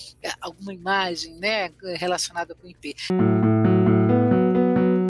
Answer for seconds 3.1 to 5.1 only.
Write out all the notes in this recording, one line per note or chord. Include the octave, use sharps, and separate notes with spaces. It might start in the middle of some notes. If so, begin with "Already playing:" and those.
Already playing: F#3
A2
A2
F#3
A2
B3
F#3
B3
F#3